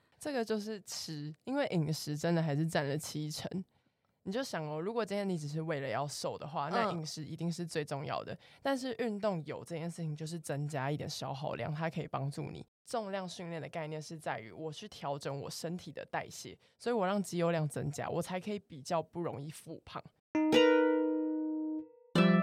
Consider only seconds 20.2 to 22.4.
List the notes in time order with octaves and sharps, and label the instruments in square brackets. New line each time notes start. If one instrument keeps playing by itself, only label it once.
[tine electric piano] D#4
[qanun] A#4 B4 A#5
[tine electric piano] F3 G3 [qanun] D5 E5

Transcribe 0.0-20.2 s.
这个就是吃，因为饮食真的还是占了七成。你就想哦，如果今天你只是为了要瘦的话，那嗯饮食一定是最重要的。但是运动有这件事情，就是增加一点消耗量，它可以帮助你。重量训练的概念是在于我去调整我身体的代谢，所以我让肌肉量增加，我才可以比较不容易复胖。